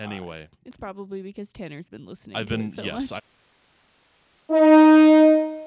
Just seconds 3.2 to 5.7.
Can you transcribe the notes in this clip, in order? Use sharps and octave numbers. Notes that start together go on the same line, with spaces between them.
D#4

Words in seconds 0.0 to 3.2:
Anyway, It's probably because Tanner's been listening I've been so yes, much.